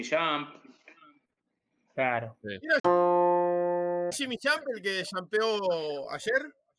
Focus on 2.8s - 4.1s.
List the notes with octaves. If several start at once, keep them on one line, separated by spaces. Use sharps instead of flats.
F3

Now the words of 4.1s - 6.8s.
Jimmy Champ el que champeó ayer?